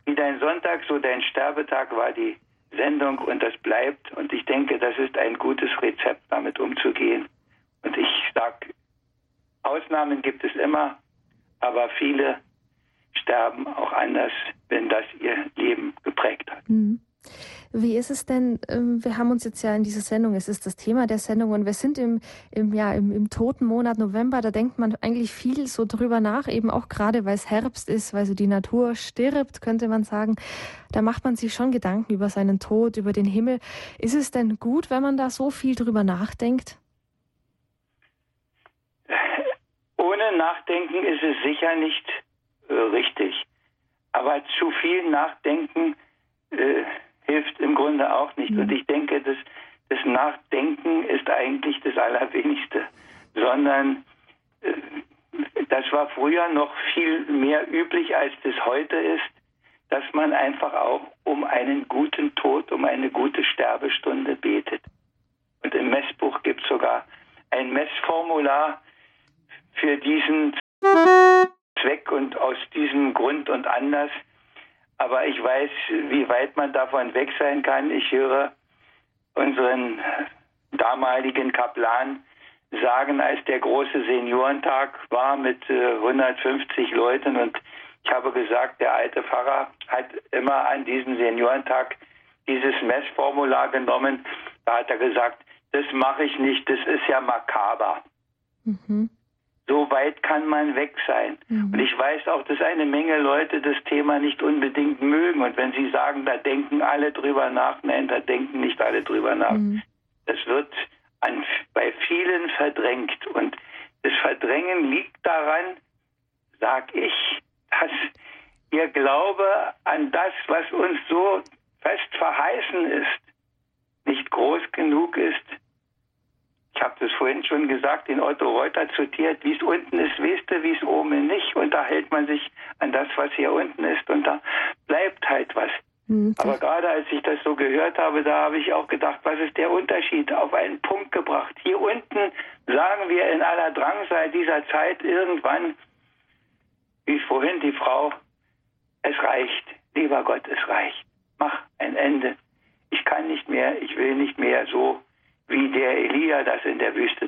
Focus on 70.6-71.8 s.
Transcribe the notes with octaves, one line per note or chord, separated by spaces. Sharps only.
G4
E4
F#4